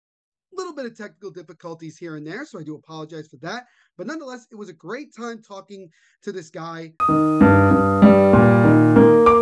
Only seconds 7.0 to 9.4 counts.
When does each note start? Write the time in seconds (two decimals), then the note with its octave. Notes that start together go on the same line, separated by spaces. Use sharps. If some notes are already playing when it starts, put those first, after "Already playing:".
Already playing: D#6
7.08 D#3
7.41 G2
7.71 G2
8.02 G3
8.33 A#2
8.64 D#3
8.96 A#3
9.26 D6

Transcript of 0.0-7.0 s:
little bit of technical difficulties here and there, so I do apologize for that. But nonetheless, it was a great time talking to this guy.